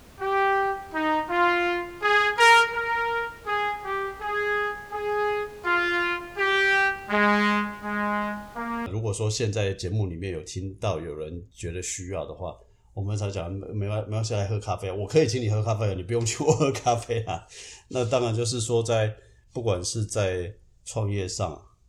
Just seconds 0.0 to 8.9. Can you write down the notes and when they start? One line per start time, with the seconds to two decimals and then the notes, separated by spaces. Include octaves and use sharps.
0.20 G4
0.94 D#4
1.29 F4
2.02 G#4
2.38 A#4
2.74 A#4
3.47 G#4
3.83 G4
4.20 G#4
4.92 G#4
5.65 F4
6.38 G4
7.10 G#3
7.83 G#3
8.55 A#3